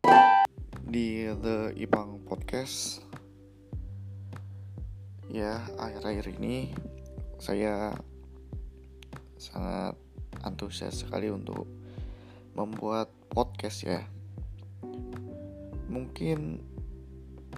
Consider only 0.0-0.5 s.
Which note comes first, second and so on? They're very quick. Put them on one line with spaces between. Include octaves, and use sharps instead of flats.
B5 G5 A5